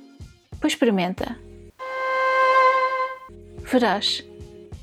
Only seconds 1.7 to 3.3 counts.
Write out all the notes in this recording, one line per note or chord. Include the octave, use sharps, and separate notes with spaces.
C5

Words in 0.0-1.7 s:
Pois experimenta.